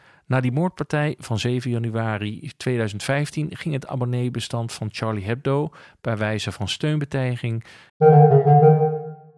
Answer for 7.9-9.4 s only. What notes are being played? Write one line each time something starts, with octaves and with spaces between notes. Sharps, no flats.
D#3
D3
C#3
D3
D#3